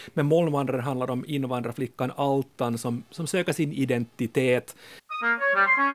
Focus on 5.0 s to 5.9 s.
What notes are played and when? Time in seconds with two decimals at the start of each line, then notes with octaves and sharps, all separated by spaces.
5.10 D#6
5.23 A#3
5.39 C#5
5.54 G3
5.66 C6
5.78 C#4